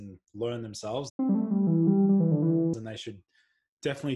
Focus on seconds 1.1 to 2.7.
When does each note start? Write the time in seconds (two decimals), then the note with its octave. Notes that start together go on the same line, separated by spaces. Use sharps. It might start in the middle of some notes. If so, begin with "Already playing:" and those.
1.19 C4
1.29 G3
1.35 A3
1.51 G3
1.67 E3
1.87 G3
2.09 G3
2.20 E3
2.31 D3
2.42 E3